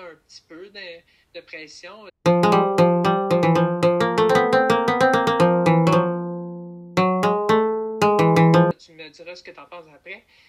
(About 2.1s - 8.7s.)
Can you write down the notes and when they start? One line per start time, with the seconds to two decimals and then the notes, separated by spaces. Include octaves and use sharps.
2.26 F3
2.43 G#3
2.52 G3
2.78 F3
3.05 G3
3.31 F3
3.43 E3
3.55 F3
3.83 F3
4.00 A#3
4.18 A3
4.29 C4
4.35 B3
4.53 C4
4.70 A#3
4.88 B3
5.01 C4
5.13 A#3
5.27 A#3
5.40 F3
5.66 E3
5.87 F#3
5.92 F3
6.97 F#3
7.23 G#3
7.49 A3
8.02 G#3
8.19 E3
8.36 E3
8.54 F3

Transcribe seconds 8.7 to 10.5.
Tu me diras ce que tu en penses après.